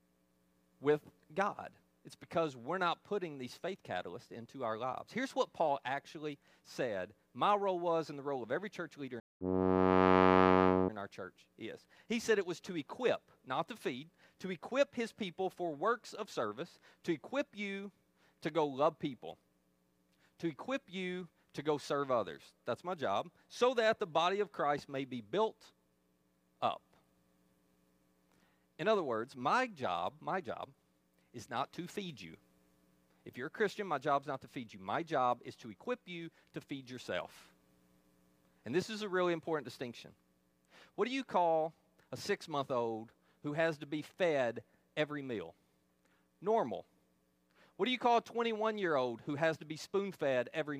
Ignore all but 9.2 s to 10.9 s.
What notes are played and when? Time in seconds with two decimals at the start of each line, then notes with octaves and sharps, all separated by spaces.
9.43 F#2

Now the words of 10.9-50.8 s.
in our church is. He said it was to equip, not to feed, to equip his people for works of service, to equip you to go love people, to equip you to go serve others. That's my job, so that the body of Christ may be built up. In other words, my job, my job, is not to feed you. If you're a Christian, my job's not to feed you. My job is to equip you to feed yourself. And this is a really important distinction. What do you call a six month old who has to be fed every meal? Normal. What do you call a 21 year old who has to be spoon fed every